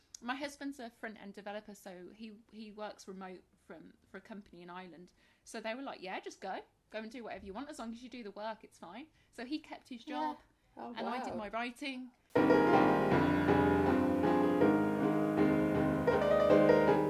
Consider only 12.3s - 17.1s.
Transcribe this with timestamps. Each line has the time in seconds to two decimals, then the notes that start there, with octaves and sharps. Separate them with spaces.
12.35 A#1 G#2 D#3 G3 C4 A#4
12.50 A#4
12.54 G#4
12.67 F4
12.72 A#1 G#2 D#3 G3 C4 G4
13.11 F1 F2 D3 G3
13.48 F1 F2 D3 G3 G#4
13.86 G2 F3 C4
14.23 G2 F3 C4 G#4
14.43 G#4
14.61 G#1 G#2 D#3 G#3 A#4
14.98 G#1 G#2 D#3 G#3
15.37 F1 D#2 D#3 G#3 C4
15.74 F1 D#2 D#3 G#3 C4
16.07 A#4
16.11 D#2 D#3 G#3 C5
16.21 D5
16.31 D#5
16.40 D5
16.49 D#2 D#3 G#3 C5
16.69 A#4
16.87 D#3 G3 G#4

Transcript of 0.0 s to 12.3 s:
my husband's a front end developer, so he he works remote from for a company in Ireland. So they were like, yeah, just go. Go and do whatever you want as long as you do the work, it's fine. So he kept his job Oh, and I did my writing,